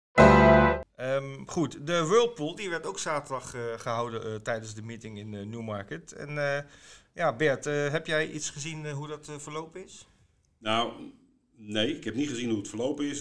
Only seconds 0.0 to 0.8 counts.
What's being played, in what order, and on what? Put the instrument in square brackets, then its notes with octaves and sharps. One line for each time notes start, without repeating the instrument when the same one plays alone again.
[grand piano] D2 [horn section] F3 B4 [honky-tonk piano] G3 C5 E5